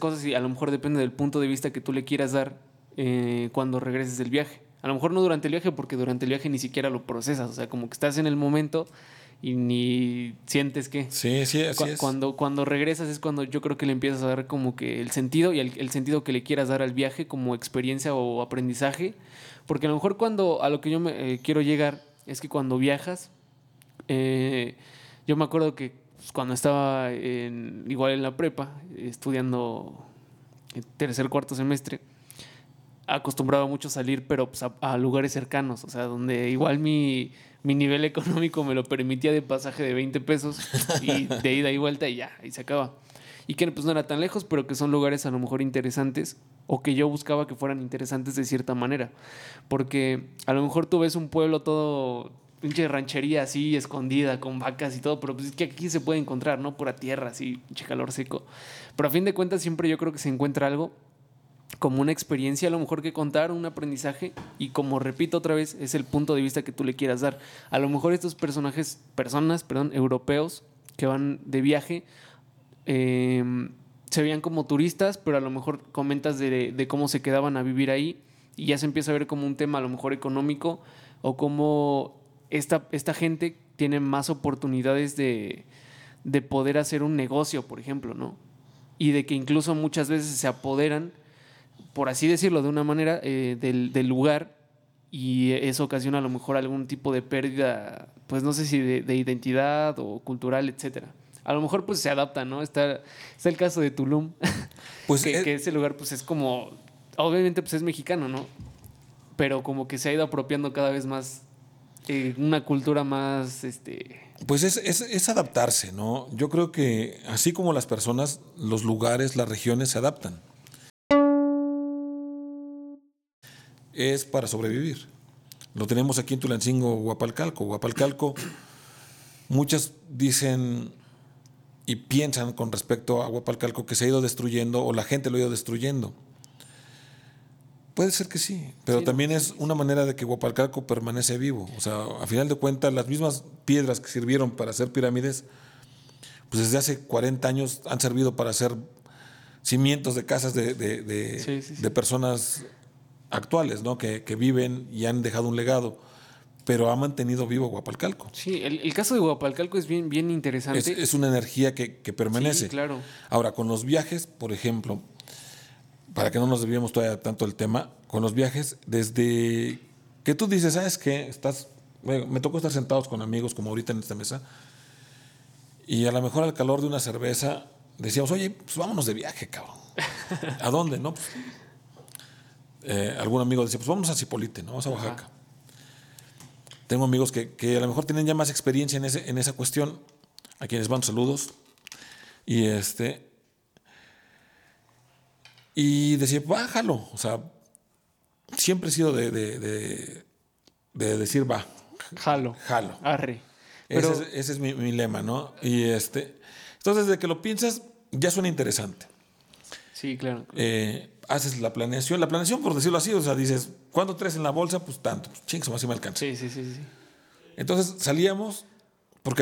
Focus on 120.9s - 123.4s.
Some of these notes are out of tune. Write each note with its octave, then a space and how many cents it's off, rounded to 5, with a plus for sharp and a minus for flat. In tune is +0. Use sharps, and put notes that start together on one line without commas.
D4 -45